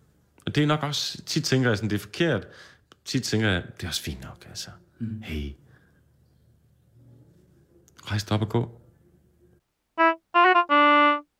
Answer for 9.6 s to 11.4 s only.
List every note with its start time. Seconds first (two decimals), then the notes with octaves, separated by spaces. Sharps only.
9.99 E4
10.35 F4
10.45 F#4
10.55 F4
10.70 D4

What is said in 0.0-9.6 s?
og det er nok også, tit tænker jeg sådan, det er forkert. Tit tænker jeg, det er også fint nok, altså. Mm. Hey, rejs dig op og gå.